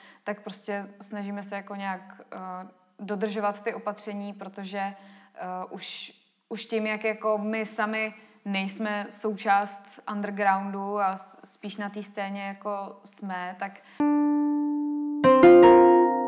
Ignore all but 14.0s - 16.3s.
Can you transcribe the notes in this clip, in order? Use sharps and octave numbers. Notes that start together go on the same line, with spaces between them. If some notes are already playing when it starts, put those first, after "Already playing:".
Already playing: D4
C4
F4
A#4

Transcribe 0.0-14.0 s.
tak prostě snažíme se jako nějak uh, dodržovat ty opatření, protože uh, už, už tím, jak jako my sami nejsme součást undergroundu a spíš na té scéně jako jsme, tak,